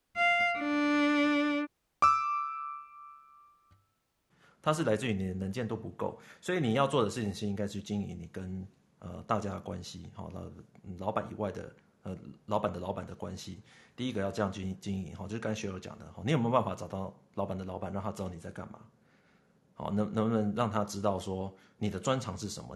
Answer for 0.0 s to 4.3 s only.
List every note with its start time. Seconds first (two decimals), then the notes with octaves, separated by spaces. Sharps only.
0.17 F5
0.59 D4
2.02 D6 E6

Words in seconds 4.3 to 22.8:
它是来自于你的能见度不够。所以你要做的事情是应该去经营你跟呃大家的关系，好，那老板以外的。呃，老板的老板的关系，第一个要这样经经营哈，就是刚学友讲的哈，你有没有办法找到老板的老板，让他知道你在干嘛？好，能能不能让他知道说你的专长是什么？